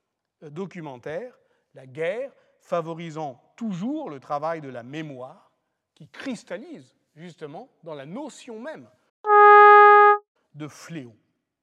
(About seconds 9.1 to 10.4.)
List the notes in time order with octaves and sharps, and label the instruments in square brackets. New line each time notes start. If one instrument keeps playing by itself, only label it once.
[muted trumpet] G#4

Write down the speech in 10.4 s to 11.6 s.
de fléau?